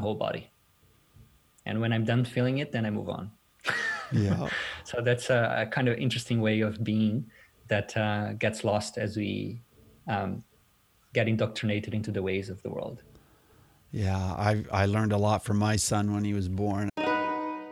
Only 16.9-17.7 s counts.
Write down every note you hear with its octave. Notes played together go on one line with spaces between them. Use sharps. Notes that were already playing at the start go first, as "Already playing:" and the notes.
D#4 B4 D#5 F#5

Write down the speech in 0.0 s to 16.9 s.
whole body. And when I'm done feeling it, then I move on yeah. so that's a, a, kind of interesting way of being that uh, gets lost as we um, get indoctrinated into the ways of the world. Yeah, I I learned a lot from my son when he was born.